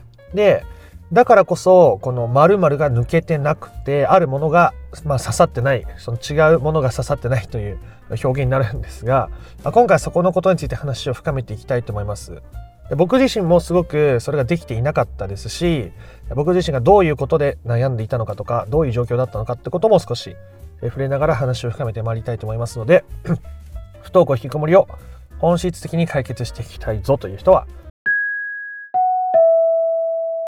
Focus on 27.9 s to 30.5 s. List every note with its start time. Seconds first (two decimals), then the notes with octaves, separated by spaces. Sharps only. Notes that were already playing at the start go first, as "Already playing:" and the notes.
28.06 G#6
28.94 F#5
29.34 E5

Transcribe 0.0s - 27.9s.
でだからこそこの〇〇が抜けてなくてあるものが、まあ、刺さってないその違うものが刺さってないという表現になるんですが、まあ、今回そこのことについて話を深めていきたいと思います。僕自身もすごくそれができていなかったですし僕自身がどういうことで悩んでいたのかとかどういう状況だったのかってことも少し触れながら話を深めてまいりたいと思いますので不登校引きこもりを本質的に解決していきたいぞという人は